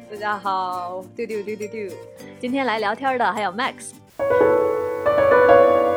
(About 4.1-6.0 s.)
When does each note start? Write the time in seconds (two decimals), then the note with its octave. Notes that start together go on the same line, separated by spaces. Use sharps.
4.19 C#5
4.30 B4
4.40 A4 C#5
5.06 D5
5.18 C#5
5.31 B4 D5
5.48 C#5 F5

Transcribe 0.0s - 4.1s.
大家好，丢丢丢丢丢。今天来聊天的还有 Max。